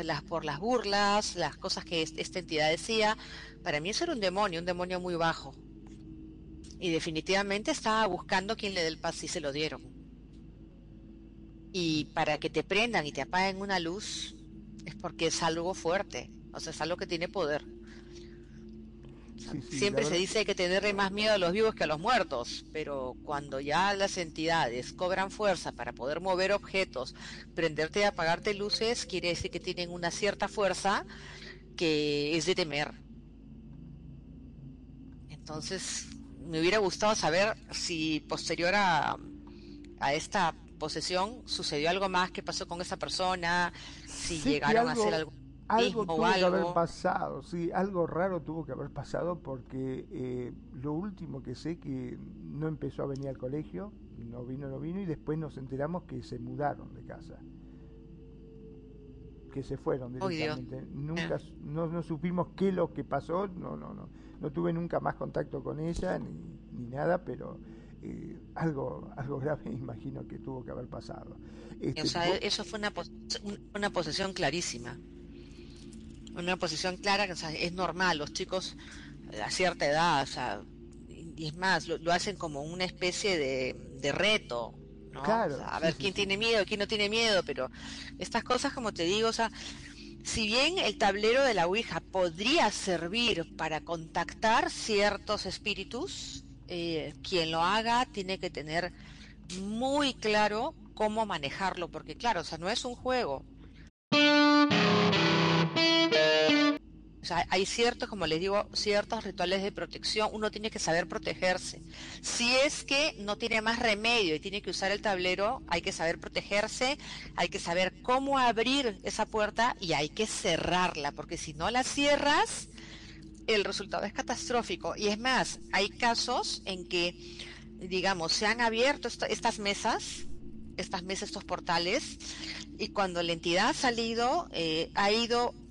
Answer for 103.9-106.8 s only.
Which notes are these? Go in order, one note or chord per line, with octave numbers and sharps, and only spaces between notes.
D4
F3 G#3
E3 G3
E4
A#4 D#5
D4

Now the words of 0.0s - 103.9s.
por las burlas, las cosas que esta entidad decía, para mí eso era un demonio, un demonio muy bajo. Y definitivamente estaba buscando quien le dé el paz y se lo dieron. Y para que te prendan y te apaguen una luz, es porque es algo fuerte, o sea, es algo que tiene poder. Siempre se dice que tenerle más miedo a los vivos que a los muertos, pero cuando ya las entidades cobran fuerza para poder mover objetos, prenderte y apagarte luces, quiere decir que tienen una cierta fuerza que es de temer. Entonces, me hubiera gustado saber si posterior a, a esta posesión sucedió algo más que pasó con esa persona, si llegaron a hacer algo algo tuvo que haber pasado, sí, algo raro tuvo que haber pasado porque eh, lo último que sé que no empezó a venir al colegio, no vino, no vino y después nos enteramos que se mudaron de casa, que se fueron directamente. nunca, no, no, supimos qué lo que pasó, no, no, no, no tuve nunca más contacto con ella ni, ni nada, pero eh, algo, algo grave imagino que tuvo que haber pasado. Este, o sea, eso fue una, una posesión clarísima una posición clara, que es normal, los chicos a cierta edad, o sea, y es más, lo, hacen como una especie de, reto, ¿no? a ver quién tiene miedo, quién no tiene miedo, pero estas cosas, como te digo, o sea, si bien el tablero de la Ouija podría servir para contactar ciertos espíritus, eh, quien lo haga tiene que tener muy claro cómo manejarlo, porque claro, o sea, no es un juego,